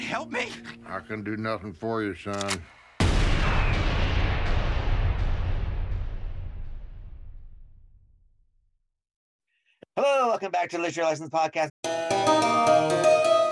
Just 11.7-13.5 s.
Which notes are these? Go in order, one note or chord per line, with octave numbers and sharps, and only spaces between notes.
E3
G3
D#4
A#3
D#3
F3
D#5
E5